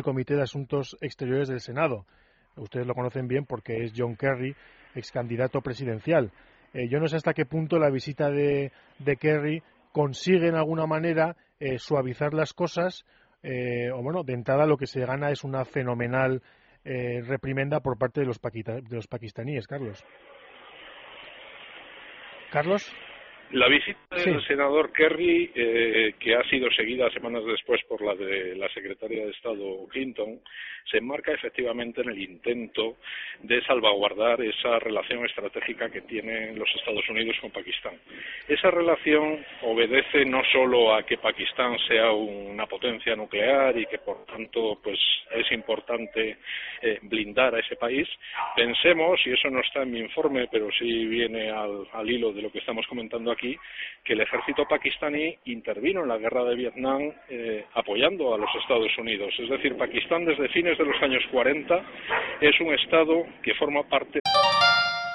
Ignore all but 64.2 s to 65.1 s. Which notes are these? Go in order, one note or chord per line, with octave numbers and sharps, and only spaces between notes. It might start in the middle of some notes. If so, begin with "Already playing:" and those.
G5
D5
A#5
D6
F5